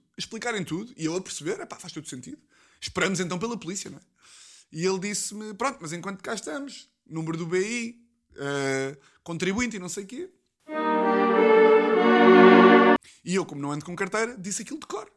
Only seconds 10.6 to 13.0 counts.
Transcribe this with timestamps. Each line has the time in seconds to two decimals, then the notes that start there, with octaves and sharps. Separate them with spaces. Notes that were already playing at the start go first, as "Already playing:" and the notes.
10.72 G3 A#3 D4 D#4
11.03 G4
11.33 A4
11.95 F#3 A#3 D4 F#4